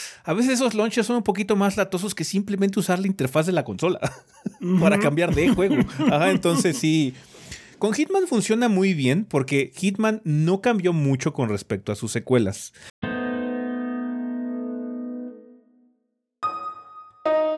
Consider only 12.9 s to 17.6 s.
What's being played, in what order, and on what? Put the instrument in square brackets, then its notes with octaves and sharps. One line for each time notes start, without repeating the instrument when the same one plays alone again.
[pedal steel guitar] A3 B3 D#4 C5
[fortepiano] D#6
D#4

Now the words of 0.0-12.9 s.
a veces esos launchers son un poquito más latosos que simplemente usar la interfaz de la consola para cambiar de juego. Ajá, entonces sí. Con Hitman funciona muy bien porque Hitman no cambió mucho con respecto a sus secuelas.